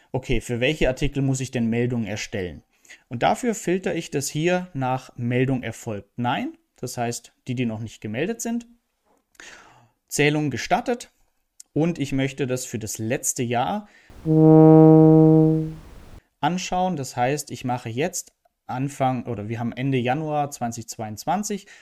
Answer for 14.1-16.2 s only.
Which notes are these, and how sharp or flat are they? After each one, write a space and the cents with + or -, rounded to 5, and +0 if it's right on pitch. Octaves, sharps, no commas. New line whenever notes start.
D#3 +25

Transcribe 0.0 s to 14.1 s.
okay, für welche Artikel muss ich denn Meldungen erstellen? Und dafür filter ich das hier nach Meldung erfolgt Nein, das heißt die, die noch nicht gemeldet sind. Zählung gestattet und ich möchte das für das letzte Jahr